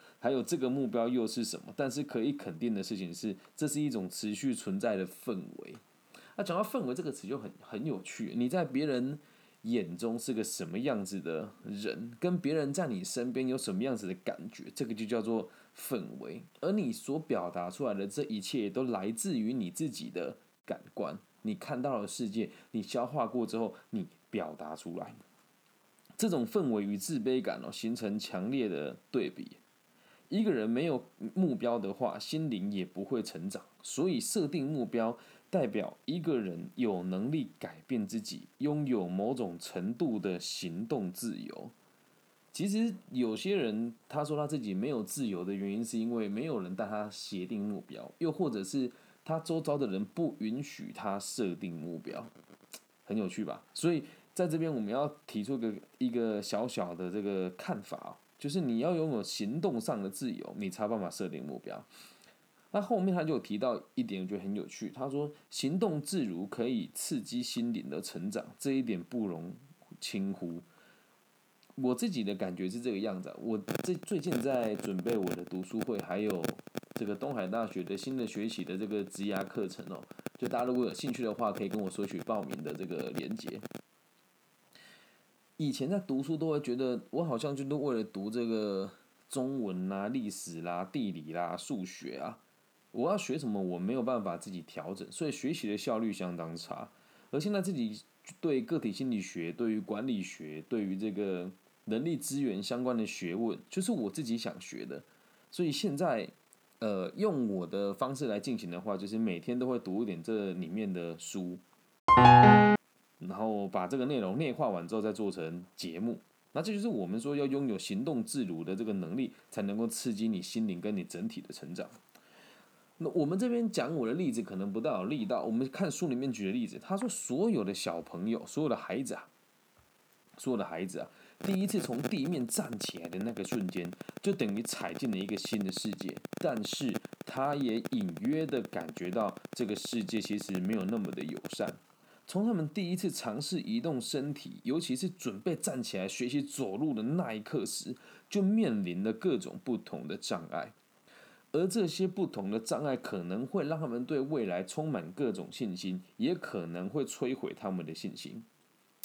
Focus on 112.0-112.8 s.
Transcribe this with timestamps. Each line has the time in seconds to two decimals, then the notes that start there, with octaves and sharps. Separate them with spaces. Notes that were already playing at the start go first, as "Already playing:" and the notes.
112.08 C6
112.17 B2
112.25 G#5
112.43 G#3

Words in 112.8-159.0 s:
然后把这个内容内化完之后，再做成节目。那这就是我们说要拥有行动自如的这个能力，才能够刺激你心灵跟你整体的成长。那我们这边讲我的例子，可能不大有力道。我们看书里面举的例子，他说所有的小朋友，所有的孩子啊，所有的孩子啊，第一次从地面站起来的那个瞬间，就等于踩进了一个新的世界。但是他也隐约的感觉到，这个世界其实没有那么的友善。从他们第一次尝试移动身体，尤其是准备站起来学习走路的那一刻时，就面临了各种不同的障碍，而这些不同的障碍可能会让他们对未来充满各种信心，也可能会摧毁他们的信心。